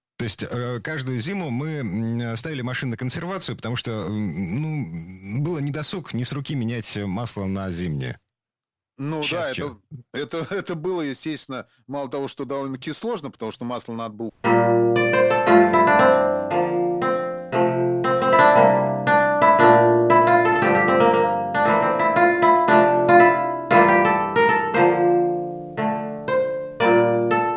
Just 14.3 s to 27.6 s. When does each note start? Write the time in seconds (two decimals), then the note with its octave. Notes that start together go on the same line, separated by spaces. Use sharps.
14.44 A#2 G3 A#3
14.96 D5
15.13 C5
15.30 A4
15.47 G2 F3 A3 F4
15.73 E4
15.87 D4
15.99 C4
16.51 D3 F3 A#3
17.02 C4
17.52 C3 F3 A3
18.04 C4
18.22 C4
18.33 E4
18.39 D4
18.55 C3 G3 A#3
19.07 D4
19.42 E4
19.59 A#2 A3 D4
20.10 E4
20.27 F4
20.45 A4
20.55 A4
20.62 G2 D3 F3 G4
20.75 G4
20.88 C4
21.00 A#3
21.14 A#3
21.55 D4
21.65 A2 E3 A#3 C4
21.82 C4
21.99 E4
22.16 F4
22.42 E4
22.68 C3 F3 A3 D4
23.09 F4
23.20 E4
23.71 G2 E3 G3 A#3 F4
23.88 G4
24.05 A4
24.36 A#4
24.49 A4
24.74 D3 F3 A#3 C5
25.77 D3 A3
26.28 C5
26.80 A#2 G3 A#3 D5
27.31 A4